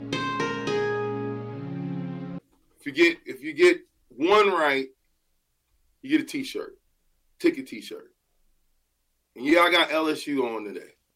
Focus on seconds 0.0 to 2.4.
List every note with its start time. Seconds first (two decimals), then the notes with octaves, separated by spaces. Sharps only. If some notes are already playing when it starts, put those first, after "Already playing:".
Already playing: A#2 G#3 C#4
0.13 C5
0.40 A#4
0.67 G#4
1.48 C#3 F3 C4